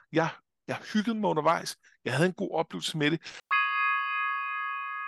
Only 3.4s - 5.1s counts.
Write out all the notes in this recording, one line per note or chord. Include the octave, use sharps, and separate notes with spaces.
C#6 D#6 G#6 C7 D#7 F#7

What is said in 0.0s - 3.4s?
Jeg, jeg hyggede mig undervejs. Jeg havde en god oplevelse med det.